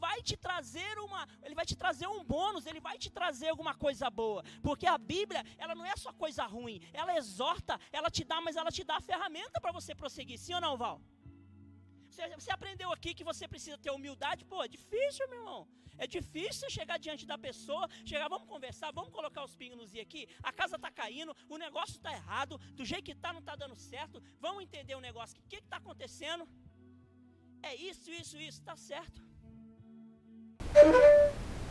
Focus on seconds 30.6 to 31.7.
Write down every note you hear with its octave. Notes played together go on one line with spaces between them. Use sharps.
D5
D#4
B4
D5